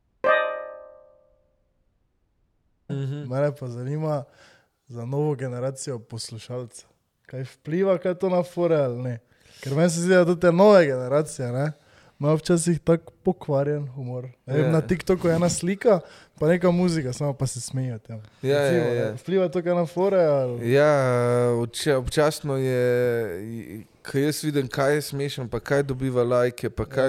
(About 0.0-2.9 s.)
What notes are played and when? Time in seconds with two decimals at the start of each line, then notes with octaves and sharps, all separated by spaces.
0.24 C5 D5 D#5